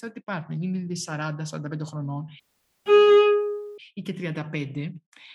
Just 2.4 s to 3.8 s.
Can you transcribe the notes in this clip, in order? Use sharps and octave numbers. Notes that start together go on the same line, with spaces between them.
G#4